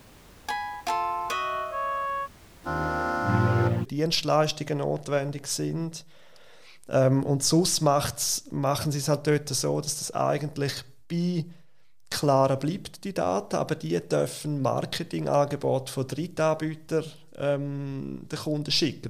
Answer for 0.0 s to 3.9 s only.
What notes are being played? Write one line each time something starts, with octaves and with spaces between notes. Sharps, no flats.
G#5 B5
F4 A4 C6
F#4 D#5 E5
C#5
D#2 C4 D4 F4
G2 A#2 F3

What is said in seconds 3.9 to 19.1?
Dienstleistungen notwendig sind. Ähm, und sonst machen sie es halt dort so, dass das eigentlich bei klarer bleibt, die Daten, aber die dürfen Marketingangebote von Drittanbietern ähm, den Kunden schicken.